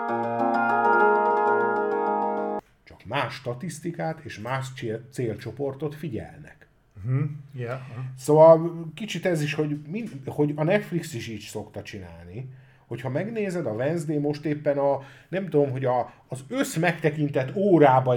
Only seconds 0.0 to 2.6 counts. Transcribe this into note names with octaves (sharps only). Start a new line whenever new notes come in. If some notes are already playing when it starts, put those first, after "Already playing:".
Already playing: A#3 G#4
A#2
A#2
A#2 C4
A#2 F4
A#3 G#4
G#3 A#4
F4
G#3 G#4
G#3
A#4
G#3
G#4
A#2 A#4
G#3
D#3 G#4
D#3
G#3
D#3
D#3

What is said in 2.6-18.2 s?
Csak más statisztikát és más célcsoportot figyelnek. Uh-huh. Yeah. Szóval kicsit ez is, hogy, mind, hogy a Netflix is így szokta csinálni, hogyha megnézed, a Wednesday most éppen a, nem tudom, hogy a, az össz megtekintett órába